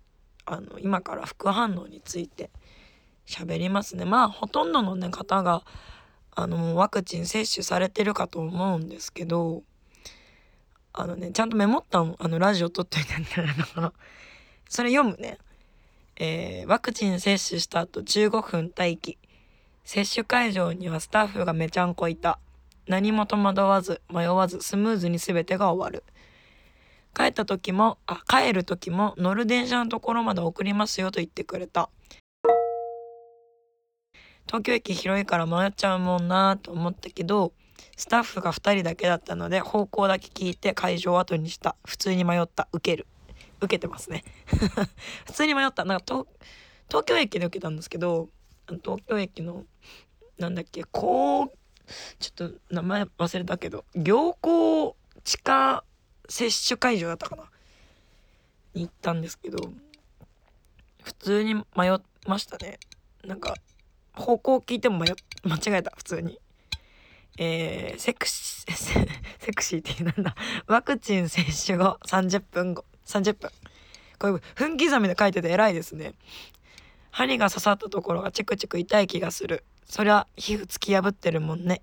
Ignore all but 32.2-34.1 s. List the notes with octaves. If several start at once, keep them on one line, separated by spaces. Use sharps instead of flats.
A#4 F5